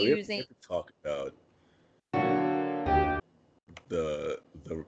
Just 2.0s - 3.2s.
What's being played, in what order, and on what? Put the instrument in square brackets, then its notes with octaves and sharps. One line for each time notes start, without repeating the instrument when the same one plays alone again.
[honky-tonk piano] D3 F#3 A#3 [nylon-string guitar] F#4
[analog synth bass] D#2 [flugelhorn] G4 [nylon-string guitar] D#5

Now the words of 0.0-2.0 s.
we using. to talk about